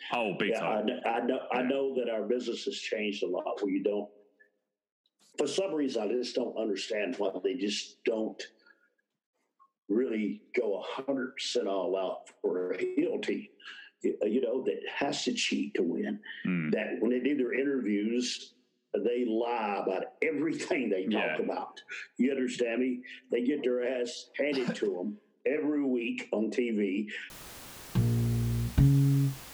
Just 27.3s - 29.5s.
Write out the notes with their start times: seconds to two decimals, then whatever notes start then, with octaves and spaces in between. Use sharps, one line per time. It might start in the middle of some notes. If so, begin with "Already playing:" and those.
27.95 A#1
28.78 C#3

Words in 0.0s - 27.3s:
Oh, big Yeah, I, time. kn- I know. I know that our business has changed a lot. Where you don't, for some reason, I just don't understand why they just don't really go a hundred percent all out for a heel team. You know that has to cheat to win. Hmm. That when they do their interviews, they lie about everything they talk Yeah. about. You understand me? They get their ass handed to them every week on TV.